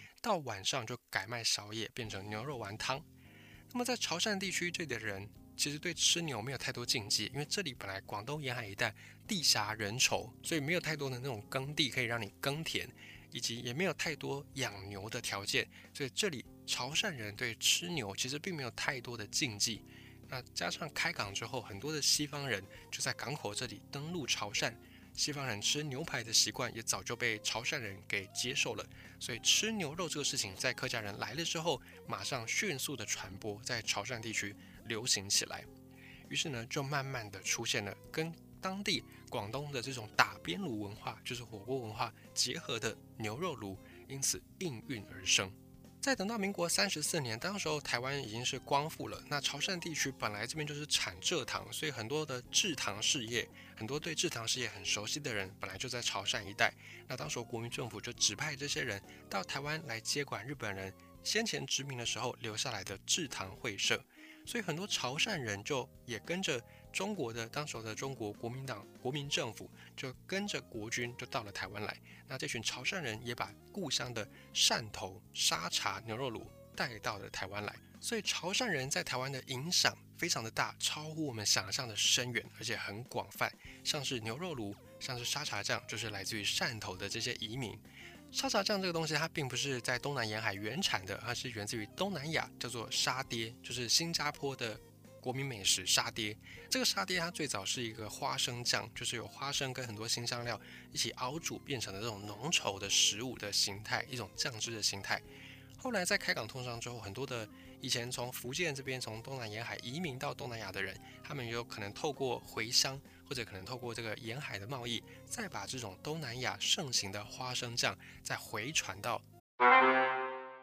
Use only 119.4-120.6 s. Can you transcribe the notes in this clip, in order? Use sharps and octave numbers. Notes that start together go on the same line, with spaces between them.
B2
C4
C3